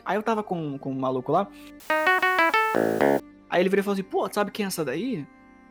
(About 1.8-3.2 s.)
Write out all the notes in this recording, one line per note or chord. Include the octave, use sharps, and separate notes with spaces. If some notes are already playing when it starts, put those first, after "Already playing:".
D#4
F#4
F#4
E4
A4
A1
C#2